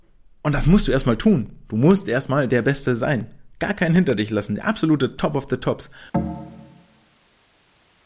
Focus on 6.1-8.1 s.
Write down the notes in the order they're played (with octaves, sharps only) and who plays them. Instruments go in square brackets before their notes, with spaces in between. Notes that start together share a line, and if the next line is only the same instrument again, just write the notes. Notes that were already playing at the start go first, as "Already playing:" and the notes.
[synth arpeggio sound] D#2 C#3 F3 A3